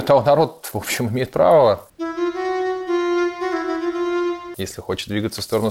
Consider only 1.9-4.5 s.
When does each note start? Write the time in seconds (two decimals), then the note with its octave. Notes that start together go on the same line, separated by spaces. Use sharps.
1.99 E4
2.16 F4
2.34 F#4
2.87 F4
3.40 F#4
3.53 E4
3.67 E4
3.80 F4
3.93 F4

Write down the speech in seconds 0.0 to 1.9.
того, народ, в общем, имеет право,